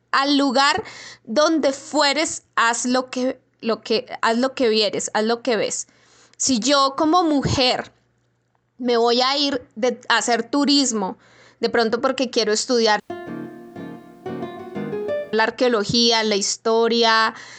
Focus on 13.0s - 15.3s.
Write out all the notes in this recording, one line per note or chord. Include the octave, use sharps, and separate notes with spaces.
F4
C#3 F3 A#3 D#4
C#3 F3 A#3 D#4 F4
C#3 F3 A#3 D#4 F#4
F4
F#4
D#3 G#3 B3 D4 F4
G#4
D5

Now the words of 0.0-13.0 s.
al lugar donde fueres, haz lo que, lo que, haz lo que vieres, haz lo que ves. Si yo como mujer me voy a ir a hacer turismo, de pronto porque quiero estudiar